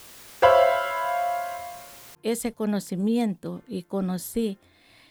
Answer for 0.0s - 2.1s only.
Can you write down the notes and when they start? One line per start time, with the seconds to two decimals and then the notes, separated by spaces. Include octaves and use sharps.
0.42 C5 C#5 E5 F5 B5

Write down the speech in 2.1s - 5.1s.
ese conocimiento y conocí,